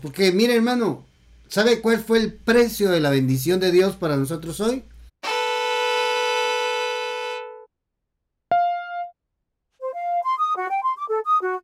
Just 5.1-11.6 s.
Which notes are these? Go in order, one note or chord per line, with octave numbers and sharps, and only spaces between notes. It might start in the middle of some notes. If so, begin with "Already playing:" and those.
A4 B4
F5
C5
F5
C6
D#6
F#4
G5
C6
D6
A4
D#6
F#4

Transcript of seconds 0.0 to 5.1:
Porque mire hermano, ¿sabe cuál fue el precio de la bendición de Dios para nosotros hoy?